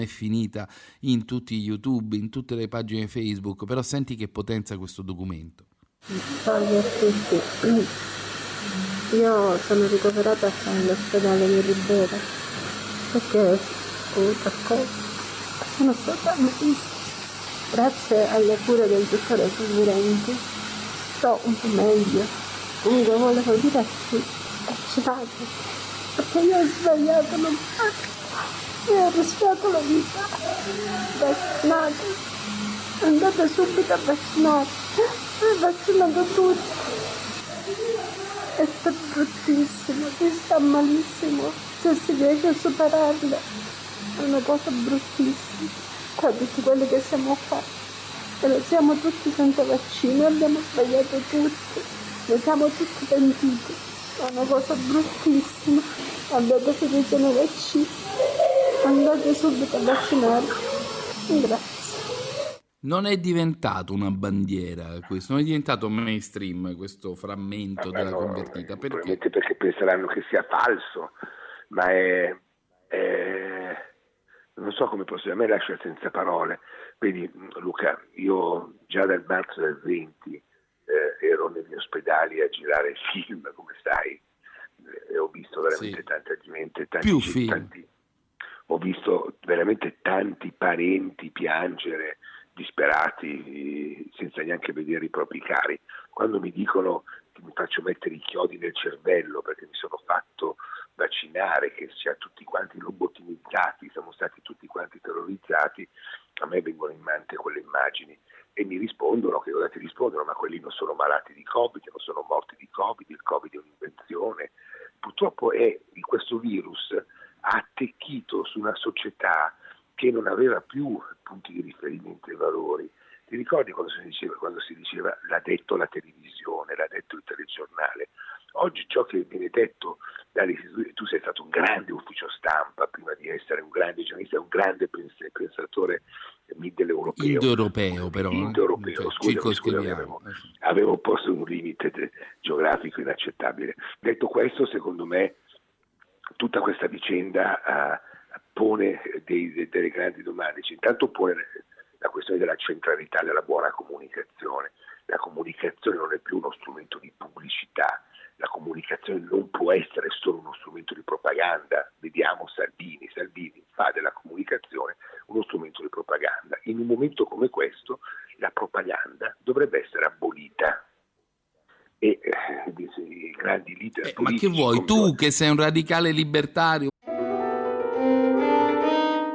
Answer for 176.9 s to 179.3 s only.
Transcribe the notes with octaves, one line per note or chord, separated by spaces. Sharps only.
B3 E4
F#4
G4
A4
B4
B4
A#4
C4 A#4
A#4
B4
A#4
G4
D4 G#4
A#4
A4
A4
D#4 B4